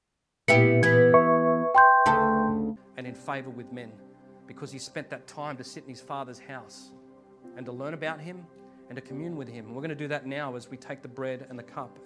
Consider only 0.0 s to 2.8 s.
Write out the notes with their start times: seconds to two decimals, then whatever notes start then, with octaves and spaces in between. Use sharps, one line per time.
0.48 A#2 B3 E4 G4 C#7
0.83 E3 B3 G#6
1.14 B4 E5 C#6
1.75 G5 C6 G6
2.06 D2 C#3 A4